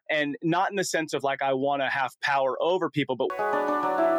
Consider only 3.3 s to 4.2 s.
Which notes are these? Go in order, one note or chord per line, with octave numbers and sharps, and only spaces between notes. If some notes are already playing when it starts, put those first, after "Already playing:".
Already playing: F#4 B4 C#5
G#3
D4 D5
D4
F#3
E4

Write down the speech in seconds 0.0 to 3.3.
And not in the sense of like, I want to have power over people, but